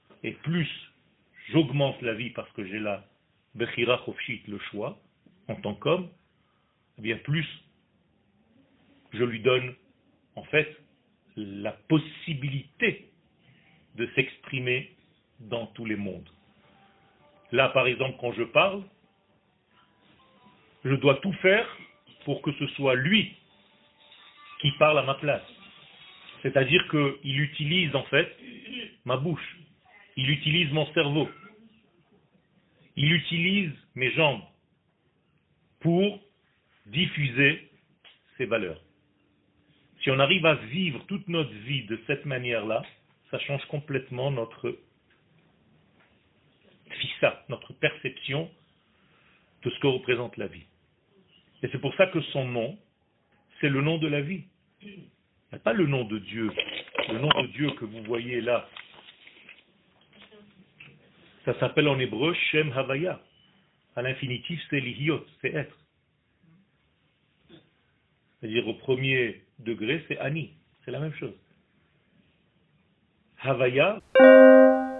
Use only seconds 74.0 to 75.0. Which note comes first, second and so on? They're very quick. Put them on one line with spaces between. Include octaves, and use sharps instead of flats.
C5 C4 D#5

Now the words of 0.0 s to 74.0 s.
Et plus j'augmente la vie parce que j'ai la Bechira le choix, en tant qu'homme, eh bien plus je lui donne en fait la possibilité de s'exprimer dans tous les mondes. Là, par exemple, quand je parle, je dois tout faire pour que ce soit lui qui parle à ma place. C'est-à-dire qu'il utilise en fait ma bouche, il utilise mon cerveau, il utilise mes jambes pour diffuser ses valeurs. Si on arrive à vivre toute notre vie de cette manière-là, ça change complètement notre fissa, notre perception de ce que représente la vie. Et c'est pour ça que son nom, c'est le nom de la vie. Ce n'est pas le nom de Dieu. Le nom de Dieu que vous voyez là, ça s'appelle en hébreu Shem Havaya. À l'infinitif, c'est lihiot, c'est être. C'est-à-dire au premier degré, c'est Ani. C'est la même chose. Havaya